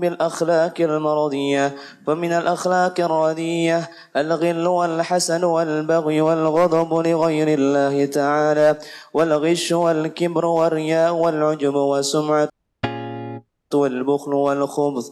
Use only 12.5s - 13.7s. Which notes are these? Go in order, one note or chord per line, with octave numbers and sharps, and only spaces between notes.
A#2 C#4 F4 G#4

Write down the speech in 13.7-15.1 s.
والبخل والخبث.